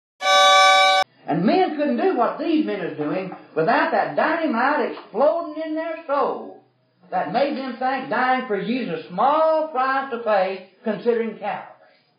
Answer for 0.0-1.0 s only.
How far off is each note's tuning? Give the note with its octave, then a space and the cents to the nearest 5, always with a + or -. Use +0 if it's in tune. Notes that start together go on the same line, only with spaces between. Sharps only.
D5 -30 F#5 +45